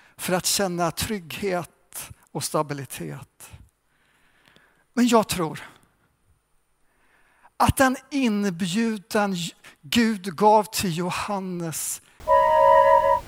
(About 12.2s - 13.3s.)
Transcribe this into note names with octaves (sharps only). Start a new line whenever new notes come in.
C#5 D#5 A#5 B5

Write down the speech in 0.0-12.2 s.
för att känna trygghet och stabilitet. Men jag tror att den inbjudan Gud gav till Johannes